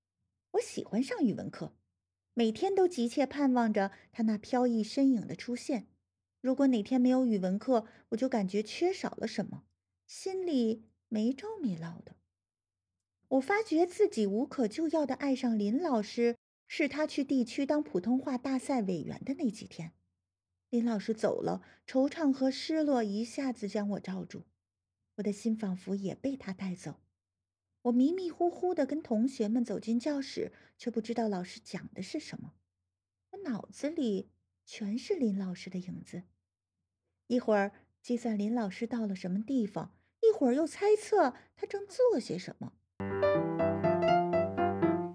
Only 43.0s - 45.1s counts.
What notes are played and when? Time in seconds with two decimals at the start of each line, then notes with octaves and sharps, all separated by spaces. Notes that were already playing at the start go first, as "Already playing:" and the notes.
Already playing: G2
43.10 G3
43.23 D5
43.35 E3
43.59 G2 E5
43.83 F3 E5
44.02 E5
44.08 F3 F5
44.33 G2 E5
44.58 G2 F4
44.82 F3 E4